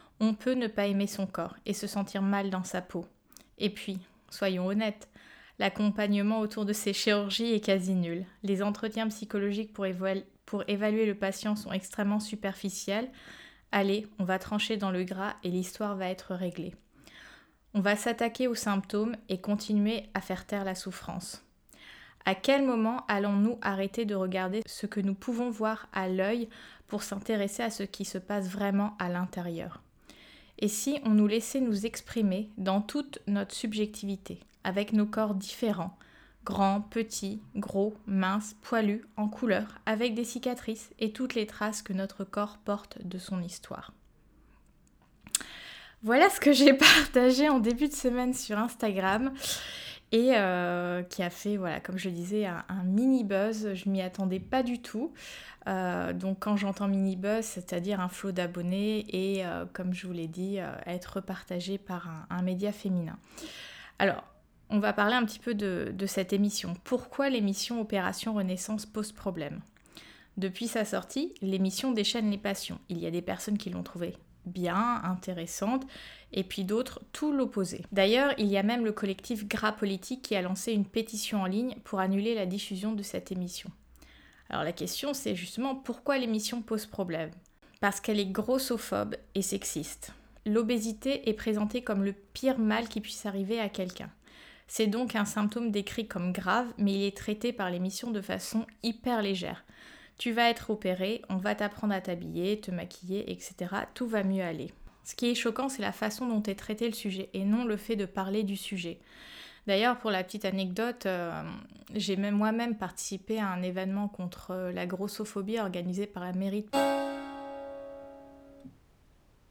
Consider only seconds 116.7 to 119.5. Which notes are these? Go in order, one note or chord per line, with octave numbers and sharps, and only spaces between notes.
C#4 D#4 E4 G4 C#5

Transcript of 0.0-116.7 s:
on peut ne pas aimer son corps et se sentir mal dans sa peau. Et puis, soyons honnêtes, l'accompagnement autour de ces chirurgies est quasi nul. Les entretiens psychologiques pour, évaluer le patient sont extrêmement superficiels. Allez, on va trancher dans le gras et l'histoire va être réglée. On va s'attaquer aux symptômes et continuer à faire taire la souffrance. À quel moment allons-nous arrêter de regarder ce que nous pouvons voir à l'œil pour s'intéresser à ce qui se passe vraiment à l'intérieur? Et si on nous laissait nous exprimer dans toute notre subjectivité, avec nos corps différents, Grands, petits, gros, minces, poilus, en couleur, avec des cicatrices et toutes les traces que notre corps porte de son histoire. Voilà ce que j'ai partagé en début de semaine sur Instagram et euh, qui a fait, voilà, comme je disais, un, mini buzz. Je m'y attendais pas du tout. Euh, donc quand j'entends mini buzz, c'est-à-dire un flot d'abonnés et, euh, comme je vous l'ai dit, être partagé par un, média féminin. Alors, on va parler un petit peu de, de cette émission. Pourquoi l'émission Opération Renaissance pose problème? Depuis sa sortie, l'émission déchaîne les passions. Il y a des personnes qui l'ont trouvée bien, intéressante, et puis d'autres tout l'opposé. D'ailleurs, il y a même le collectif Gras Politique qui a lancé une pétition en ligne pour annuler la diffusion de cette émission. Alors la question c'est justement pourquoi l'émission pose problème? Parce qu'elle est grossophobe et sexiste. L'obésité est présentée comme le pire mal qui puisse arriver à quelqu'un. C'est donc un symptôme décrit comme grave, mais il est traité par l'émission de façon hyper légère. Tu vas être opéré, on va t'apprendre à t'habiller, te maquiller, etc. Tout va mieux aller. Ce qui est choquant, c'est la façon dont est traité le sujet et non le fait de parler du sujet. D'ailleurs, pour la petite anecdote, euh, j'ai même moi-même participé à un événement contre la grossophobie organisé par la mairie de